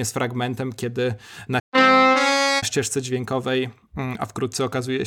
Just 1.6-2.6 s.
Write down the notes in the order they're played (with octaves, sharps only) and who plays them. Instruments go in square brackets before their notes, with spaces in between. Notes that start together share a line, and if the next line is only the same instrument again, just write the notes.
[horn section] G#2 F3 C4
C#4